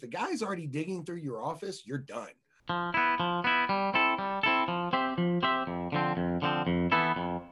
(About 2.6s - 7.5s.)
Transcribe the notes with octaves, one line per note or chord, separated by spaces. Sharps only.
F3
B3 E4
F3
B3 E4
G3
C4 E4 A4
G3
C4 E4 A4
F3
C4 G4 C5 E5
F3
C4 G4 C5 E5
F2
D3 F3 C4
F2
D3 F3 C4
F2
E3 B3 E4 A4
F2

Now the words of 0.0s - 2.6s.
the guy's already digging through your office, you're done